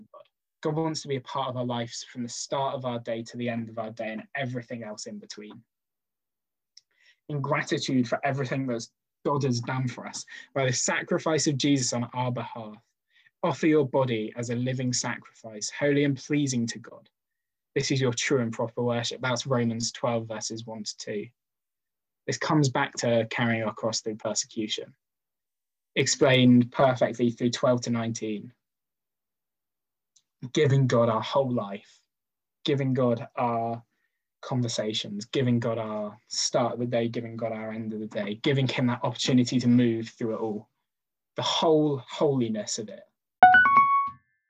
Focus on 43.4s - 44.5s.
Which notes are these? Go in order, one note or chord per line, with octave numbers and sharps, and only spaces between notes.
F#5
F#6
C#6
C#6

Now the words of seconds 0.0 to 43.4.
for God. God wants to be a part of our lives from the start of our day to the end of our day and everything else in between. In gratitude for everything that God has done for us by the sacrifice of Jesus on our behalf, offer your body as a living sacrifice, holy and pleasing to God. This is your true and proper worship. That's Romans 12, verses 1 to 2. This comes back to carrying our cross through persecution, explained perfectly through 12 to 19. Giving God our whole life, giving God our conversations, giving God our start of the day, giving God our end of the day, giving Him that opportunity to move through it all. The whole holiness of it,